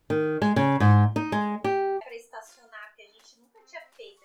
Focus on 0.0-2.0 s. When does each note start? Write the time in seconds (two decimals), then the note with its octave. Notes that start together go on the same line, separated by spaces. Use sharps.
0.10 D#3
0.42 G#3
0.56 C#3
0.80 G#2
1.16 D#4
1.32 G#3
1.64 G4